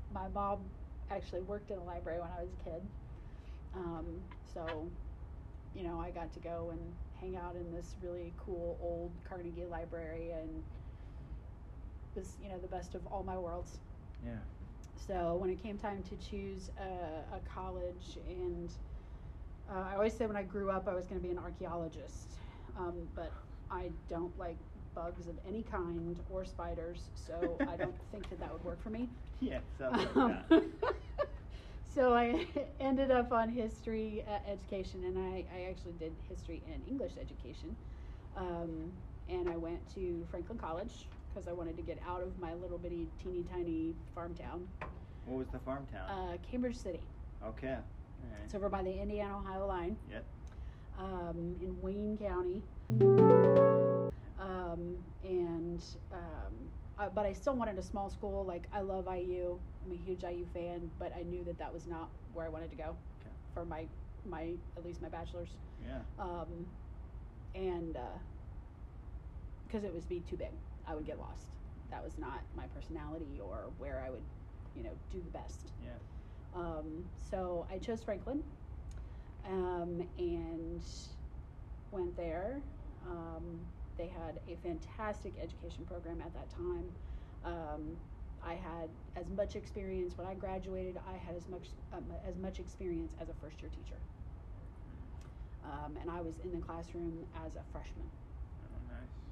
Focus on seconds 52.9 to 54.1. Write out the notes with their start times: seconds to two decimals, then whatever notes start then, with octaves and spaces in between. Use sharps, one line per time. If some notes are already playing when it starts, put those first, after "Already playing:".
Already playing: B2 A3
53.01 G4
53.18 F#3 C#4 A4
53.30 B4
53.44 C#5
53.56 C#5